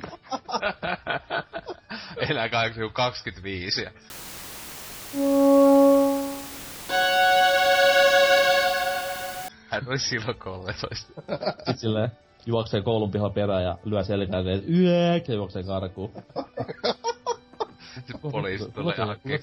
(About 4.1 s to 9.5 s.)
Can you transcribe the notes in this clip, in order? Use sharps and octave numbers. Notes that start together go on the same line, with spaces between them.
C#4
C#5 F#5